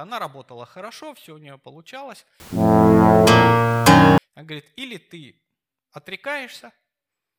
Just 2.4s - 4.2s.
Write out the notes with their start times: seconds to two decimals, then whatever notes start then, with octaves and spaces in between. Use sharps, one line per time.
2.53 F2 A2
3.27 A#2 A#3
3.86 F#2 D#3 C#4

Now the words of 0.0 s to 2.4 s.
Она работала хорошо, все у нее получалось.